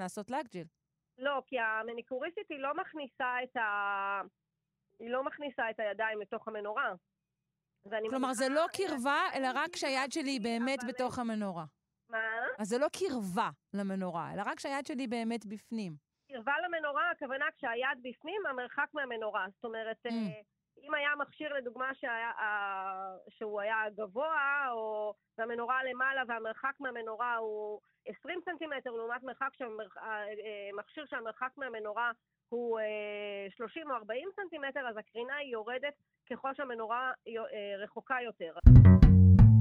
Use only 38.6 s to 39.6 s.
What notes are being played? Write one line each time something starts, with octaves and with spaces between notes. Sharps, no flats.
B2
G#2
F#2
F#2
A2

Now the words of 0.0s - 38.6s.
לעשות לקג'ל. לא, כי המניקוריסטית היא לא מכניסה את ה... היא לא מכניסה את הידיים לתוך המנורה. כלומר, זה לא קרבה, אלא רק כשהיד שלי היא באמת בתוך המנורה. מה? אז זה לא קרבה למנורה, אלא רק כשהיד שלי באמת בפנים. קרבה למנורה, הכוונה כשהיד בפנים, המרחק מהמנורה. זאת אומרת, mm. אה, אם היה מכשיר, לדוגמה, שהיה, שהוא היה גבוה, או והמנורה למעלה והמרחק מהמנורה הוא 20 סנטימטר, לעומת מרחק מכשיר אה, שהמרחק מהמנורה הוא 30 או 40 סנטימטר, אז הקרינה היא יורדת ככל שהמנורה אה, רחוקה יותר.